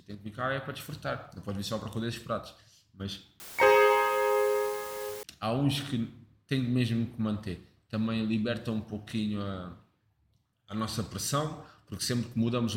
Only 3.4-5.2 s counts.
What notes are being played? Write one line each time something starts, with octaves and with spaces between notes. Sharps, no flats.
G#4 C5 A#5 C#7